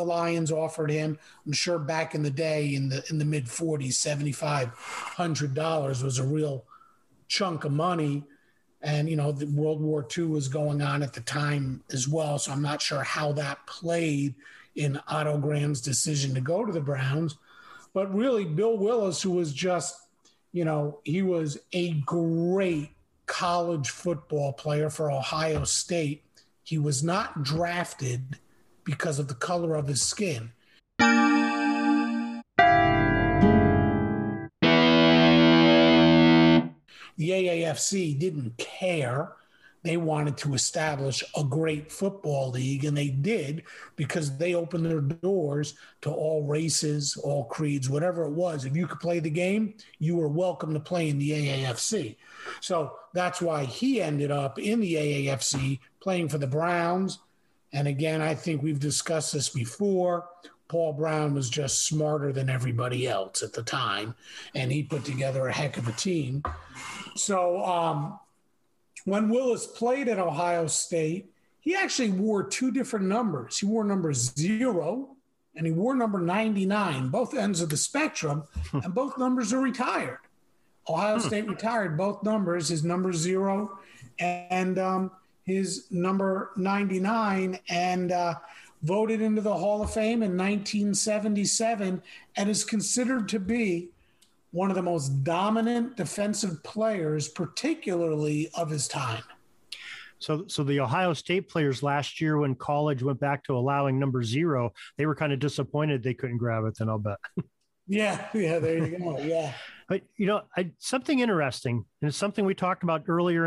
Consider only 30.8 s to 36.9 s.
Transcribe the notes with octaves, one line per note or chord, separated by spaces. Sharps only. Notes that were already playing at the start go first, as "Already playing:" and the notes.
A#3 D4 G#5 D6 G6 E7
F#1 A2 D3 E4 G4 F5
G#3 A3 C#4
E3 B3